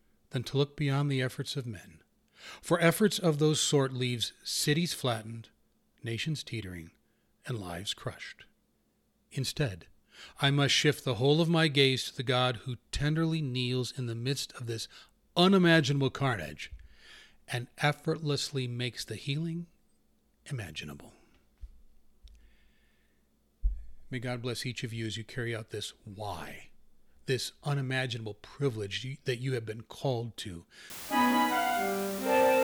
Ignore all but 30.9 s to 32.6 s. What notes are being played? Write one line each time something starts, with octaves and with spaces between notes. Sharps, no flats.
B3 C#4 D#4 D#5 G#5 B5
F5 F#5
G3
C4 A#4 D5 A5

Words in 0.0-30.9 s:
than to look beyond the efforts of men. For efforts of those sort leaves cities flattened, nations teetering, and lives crushed. Instead, I must shift the whole of my gaze to the God who tenderly kneels in the midst of this unimaginable carnage and effortlessly makes the healing imaginable. May God bless each of you as you carry out this why, this unimaginable privilege that you have been called to,